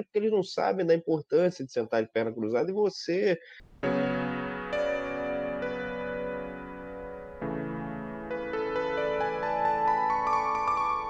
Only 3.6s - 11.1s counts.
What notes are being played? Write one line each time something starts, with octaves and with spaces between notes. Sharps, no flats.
C#3 F#3 B3 C#5
D5
B4
C#3 E3 A3
B4
A4
B4
D5
G#5
A5
A5
B5
C#6
D6
C#6
D6
D6
C#6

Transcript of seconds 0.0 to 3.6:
porque eles não sabem da importância de sentar de perna cruzada e você